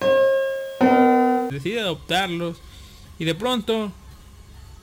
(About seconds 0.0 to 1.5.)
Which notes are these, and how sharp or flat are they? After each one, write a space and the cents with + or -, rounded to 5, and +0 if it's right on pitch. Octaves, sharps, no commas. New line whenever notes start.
C5 +45 D#5 +0
B3 +40 A#4 +5 D5 +40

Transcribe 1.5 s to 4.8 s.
decide adoptarlos y de pronto